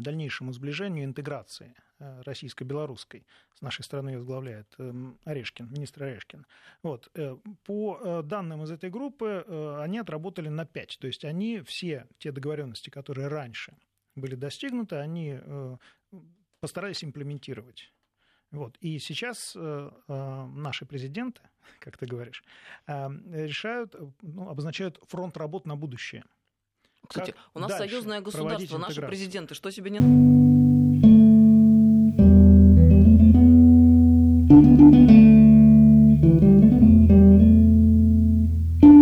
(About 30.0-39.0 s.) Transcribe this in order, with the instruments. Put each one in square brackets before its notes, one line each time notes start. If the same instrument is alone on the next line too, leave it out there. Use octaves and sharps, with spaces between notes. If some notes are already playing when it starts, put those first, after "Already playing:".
Already playing: [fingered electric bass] G2 D3 B3
A3
E2 B2 G3
E3
G3
A3
A3
B3
D2 D3 D4
B3
D4
B3
A3
E3
G3
A3
B3
E2 B2 A3
G3
A3
D4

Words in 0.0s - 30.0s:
дальнейшему сближению, интеграции э, российско-белорусской. С нашей стороны возглавляет эм, Орешкин, министр Орешкин. Вот. э, По э, данным из этой группы, э, они отработали на 5. То есть они все те договоренности, которые раньше были достигнуты, они э, постарались имплементировать. Вот. И сейчас э, э, наши президенты, как ты говоришь, э, решают, э, ну, обозначают фронт работ на будущее. Кстати, Как у нас дальше союзное государство, наши интеграцию? президенты. Что тебе не